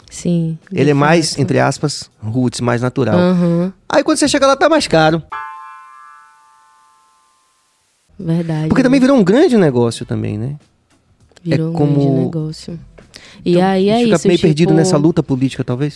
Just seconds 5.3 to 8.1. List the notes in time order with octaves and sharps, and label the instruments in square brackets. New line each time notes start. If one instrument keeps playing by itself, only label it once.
[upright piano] A5 C6 D6 E6 F#6 G#6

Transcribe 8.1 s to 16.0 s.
verdade. Porque também virou um grande negócio também, né? Virou é um como- grande negócio. E Então, aí é fica isso, meio perdido tipo, nessa luta política, talvez.